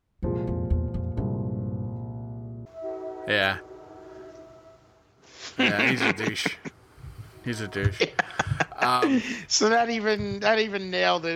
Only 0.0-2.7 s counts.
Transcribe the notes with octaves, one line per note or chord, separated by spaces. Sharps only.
C2 F2 A#2 F3 G#3
F2
E2
F2
C2 G2 A#2 F3 G#3